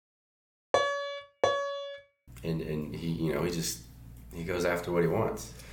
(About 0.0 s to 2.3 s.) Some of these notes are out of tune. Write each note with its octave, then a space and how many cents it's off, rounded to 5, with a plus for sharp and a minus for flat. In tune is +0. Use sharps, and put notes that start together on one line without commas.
C#5 +35
C#5 +25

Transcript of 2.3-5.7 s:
and, and he, you know, he just, he goes after what he wants.